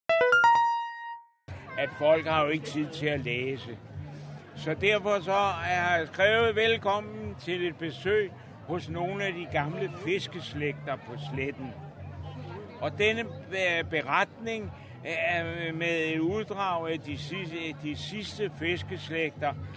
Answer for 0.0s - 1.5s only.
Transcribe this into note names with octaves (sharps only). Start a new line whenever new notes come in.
E5
B4
F6
A#5
A#5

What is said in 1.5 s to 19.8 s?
at folk har jo ikke tid til at læse. Så derfor så er jeg skrevet velkommen til et besøg hos nogle af de gamle fiskeslægter på sletten. Og denne øh, beretning er med et uddrag af de sidste, de sidste fiskeslægter,